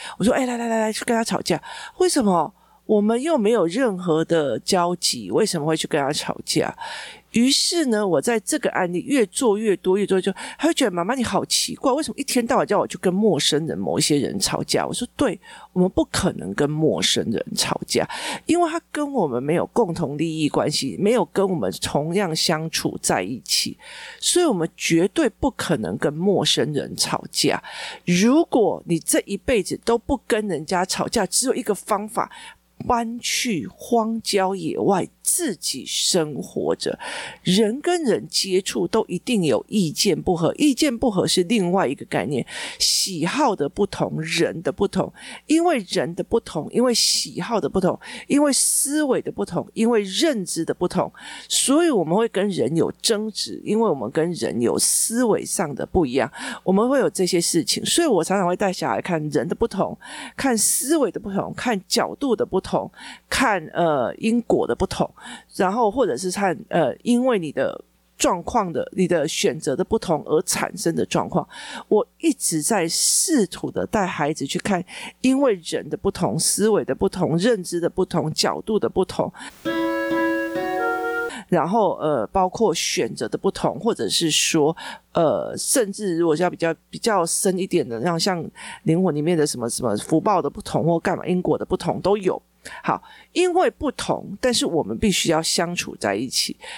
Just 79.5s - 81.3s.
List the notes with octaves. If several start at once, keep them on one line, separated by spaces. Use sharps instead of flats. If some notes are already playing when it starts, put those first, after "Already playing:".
E4 C#5
E4
F#4 C#5
A#4
A#4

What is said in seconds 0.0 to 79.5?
我说，哎，来来来来，去跟他吵架，为什么？我们又没有任何的交集，为什么会去跟他吵架？于是呢，我在这个案例越做越多，越做就他会觉得妈妈你好奇怪，为什么一天到晚叫我去跟陌生人、某一些人吵架？我说对，我们不可能跟陌生人吵架，因为他跟我们没有共同利益关系，没有跟我们同样相处在一起，所以我们绝对不可能跟陌生人吵架。如果你这一辈子都不跟人家吵架，只有一个方法。搬去荒郊野外。自己生活着，人跟人接触都一定有意见不合，意见不合是另外一个概念，喜好的不同，人的不同，因为人的不同，因为喜好的不同，因为思维的不同，因为认知的不同，所以我们会跟人有争执，因为我们跟人有思维上的不一样，我们会有这些事情，所以我常常会带小孩看人的不同，看思维的不同，看角度的不同，看呃因果的不同。然后，或者是看呃，因为你的状况的、你的选择的不同而产生的状况，我一直在试图的带孩子去看，因为人的不同、思维的不同、认知的不同、角度的不同，